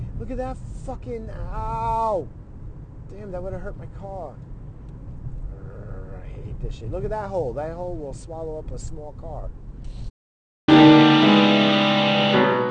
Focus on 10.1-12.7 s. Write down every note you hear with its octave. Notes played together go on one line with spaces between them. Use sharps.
C#2 D3 G3 A#3 D4 D#4 G4
G#3 B3 E4
B2 F#3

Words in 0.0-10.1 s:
Look at that fucking... Ow! Damn, that would have hurt my car. I hate this shit. Look at that hole. That hole will swallow up a small car.